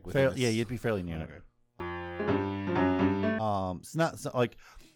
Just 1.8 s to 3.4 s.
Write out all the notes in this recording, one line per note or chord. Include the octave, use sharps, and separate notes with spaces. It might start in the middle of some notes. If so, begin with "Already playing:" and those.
Already playing: F2 F3
G#3
G2 G3
F3
F#2 F#3
G2 G3
A3